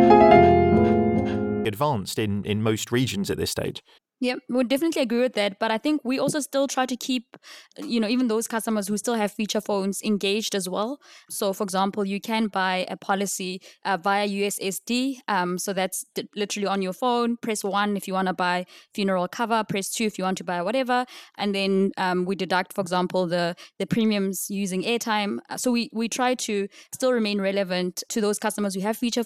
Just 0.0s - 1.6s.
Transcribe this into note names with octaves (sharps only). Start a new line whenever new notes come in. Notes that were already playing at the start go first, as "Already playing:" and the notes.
Already playing: B2 A3 C4 F4 F5
G#4 G#5
E5
F2 C3 G#3 F4 F5
A2 G#3 B3
G#2 G#3 C4